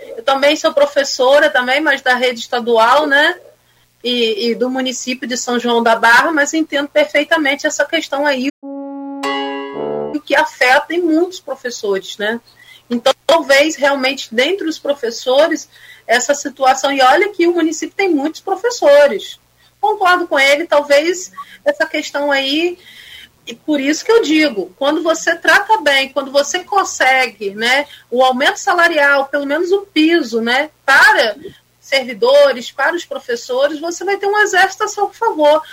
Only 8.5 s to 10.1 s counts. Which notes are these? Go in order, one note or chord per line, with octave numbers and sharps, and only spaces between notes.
C#4
G#4 C#5 B5
D2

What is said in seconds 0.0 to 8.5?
Eu também sou professora também, mas da rede estadual, né? E, e, do município de São João da Barra, mas entendo perfeitamente essa questão aí,